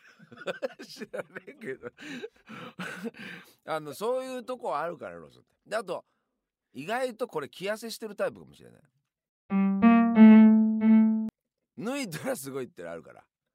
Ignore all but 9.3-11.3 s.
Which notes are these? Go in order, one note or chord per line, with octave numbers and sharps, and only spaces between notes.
G3
A#3
A3
A3